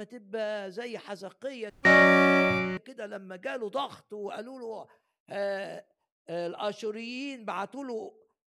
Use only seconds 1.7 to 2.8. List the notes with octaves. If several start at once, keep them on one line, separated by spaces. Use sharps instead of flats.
F#3 C#4 D5 D#5 D6 A#6